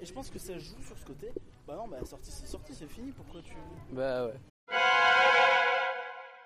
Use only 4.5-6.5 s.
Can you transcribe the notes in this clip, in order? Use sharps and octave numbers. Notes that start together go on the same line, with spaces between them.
B4 C5 F5 F#5 G#5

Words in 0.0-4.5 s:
Et je pense que ça joue sur ce côté. Bah non, bah sortie c'est sorti, c'est fini. Pourquoi tu. Bah ouais.